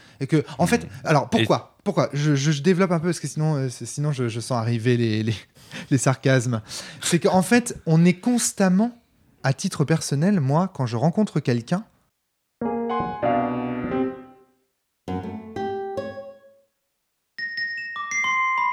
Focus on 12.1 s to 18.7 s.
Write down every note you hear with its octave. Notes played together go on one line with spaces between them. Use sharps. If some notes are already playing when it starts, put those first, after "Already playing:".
A#3 G#4
F#5 G#5 C6
C2 B2 D4 D5 F5
C4 G4
F#2
A3
G4
C#5
A#6
A#6
E7
D6
C7
C6
B5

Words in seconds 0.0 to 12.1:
Et que, en fait, alors pourquoi? Pourquoi? Je, je- je développe un peu parce que sinon, euh, sinon je, je sens arriver les, les, les sarcasmes. C'est qu'en fait, on est constamment, à titre personnel, moi, quand je rencontre quelqu'un,